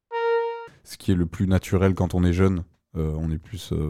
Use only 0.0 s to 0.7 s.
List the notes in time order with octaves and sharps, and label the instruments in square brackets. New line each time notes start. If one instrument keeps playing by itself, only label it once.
[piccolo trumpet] A#4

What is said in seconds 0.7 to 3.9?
ce qui est le plus naturel quand on est jeune. on est plus